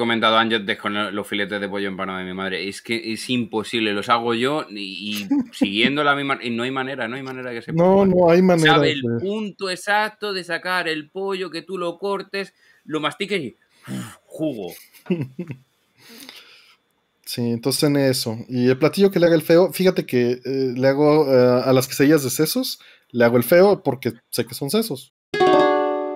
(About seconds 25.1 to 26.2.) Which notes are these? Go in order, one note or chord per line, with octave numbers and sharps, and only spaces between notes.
G#4
F#4
D#4
D4
G#4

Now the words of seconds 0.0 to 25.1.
comentado antes con los filetes de pollo empanado de mi madre. Es que es imposible, los hago yo y, siguiendo la misma. Y no hay manera, no hay manera que se No, no hay manera. Sabe el punto exacto de sacar el pollo, que tú lo cortes, lo mastiques y. jugo. Sí, entonces en eso. Y el platillo que le haga el feo, fíjate que eh, le hago eh, a las quesadillas de sesos, le hago el feo porque sé que son sesos.